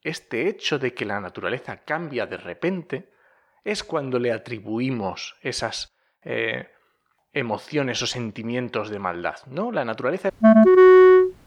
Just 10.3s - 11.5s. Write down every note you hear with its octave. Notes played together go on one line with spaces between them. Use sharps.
A3
A3
F#4
F#4